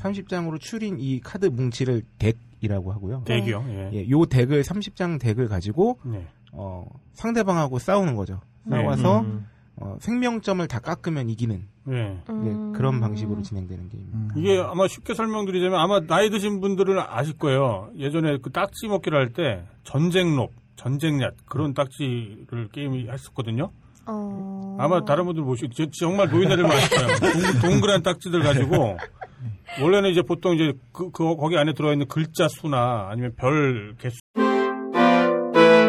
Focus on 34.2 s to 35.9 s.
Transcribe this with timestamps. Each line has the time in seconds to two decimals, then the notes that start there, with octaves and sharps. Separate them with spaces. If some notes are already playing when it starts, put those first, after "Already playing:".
34.36 A3 C4 G4 C5
34.94 F3 B3 F4 B4 D5
35.54 E3 A3 E4 B4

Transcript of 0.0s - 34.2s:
30장으로 추린 이 카드 뭉치를 덱이라고 하고요. 대기요. 예. 예, 요 덱을 30장 덱을 가지고 네. 어 상대방하고 싸우는 거죠. 싸워서 음. 어, 생명점을 다 깎으면 이기는 예. 음. 예, 그런 방식으로 진행되는 게임입니다. 음. 이게 아마 쉽게 설명드리자면 아마 나이 드신 분들은 아실 거예요. 예전에 그 딱지 먹기를 할 때 전쟁롭, 전쟁얏 그런 딱지를 게임이 했었거든요. 어. 아마 다른 분들 보시 저- 정말 노인네들. 동- 동그란 딱지들 가지고 원래는 이제 보통 이제 그, 그 거기 안에 들어 있는 글자 수나 아니면 별 개수